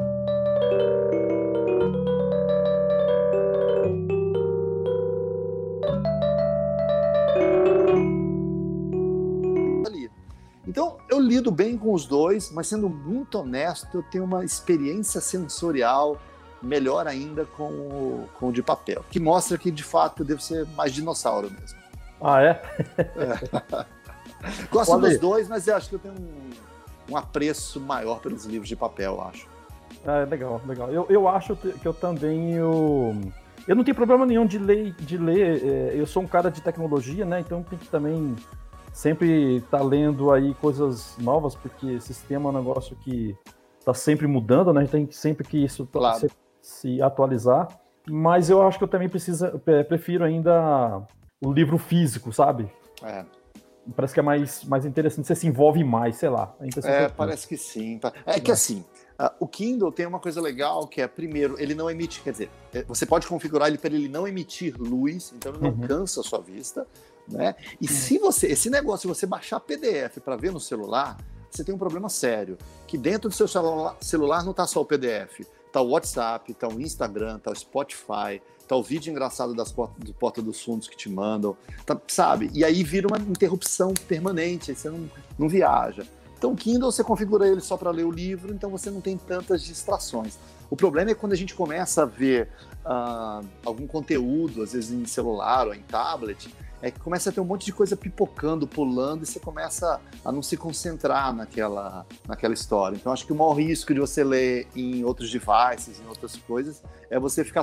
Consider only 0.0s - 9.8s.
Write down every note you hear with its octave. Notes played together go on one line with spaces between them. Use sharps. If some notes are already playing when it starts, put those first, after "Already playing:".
Already playing: E2 B2 G3 D5
D5
D5
C#5
B4
G4
A#4
E4
E4
A#4
F#4
E2 D3 F#3 A#4
B4
B4
C#5
D5
D5
D5
D5
C#5
B4
G4
C#5
B4
A#4
G4
G2 E3 G3 F#4
G4
A#4
B4
D5
D2 D3 G3 C#5
E5
D5
E5
E5
D5
E5
D5
C#5
F#4
E4
F#4
G4
E4
F#4
D2 D3 F#3 E4
F#4
F#4
E4
D4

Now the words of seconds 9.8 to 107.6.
ali. Então, eu lido bem com os dois, mas sendo muito honesto, eu tenho uma experiência sensorial melhor ainda com o, com o de papel, que mostra que de fato eu devo ser mais dinossauro mesmo. Ah, é? é. Gosto dos dois, mas eu acho que eu tenho um, um apreço maior pelos livros de papel, eu acho. É, legal, legal. Eu, eu acho que eu também. Eu, eu não tenho problema nenhum de ler. De ler é, eu sou um cara de tecnologia, né? Então tem que também sempre estar tá lendo aí coisas novas, porque sistema é um negócio que está sempre mudando, né? Tem sempre que isso claro. se, se, atualizar. Mas eu acho que eu também precisa, prefiro ainda o livro físico, sabe? É. Parece que é mais, mais interessante, você se envolve mais, sei lá. É, parece que sim. É que assim, Uh, o Kindle tem uma coisa legal que é, primeiro, ele não emite, quer dizer, é, você pode configurar ele para ele não emitir luz, então ele não uhum. cansa a sua vista, né? E uhum. se você, esse negócio, se você baixar PDF para ver no celular, você tem um problema sério, que dentro do seu celular, celular não está só o PDF, tá o WhatsApp, tá o Instagram, tá o Spotify, tá o vídeo engraçado das portas do Porta dos Fundos que te mandam, tá, sabe? E aí vira uma interrupção permanente, você não, não viaja. Então, o Kindle você configura ele só para ler o livro, então você não tem tantas distrações. O problema é quando a gente começa a ver uh, algum conteúdo, às vezes em celular ou em tablet, é que começa a ter um monte de coisa pipocando, pulando, e você começa a não se concentrar naquela, naquela história. Então, acho que o maior risco de você ler em outros devices, em outras coisas, é você ficar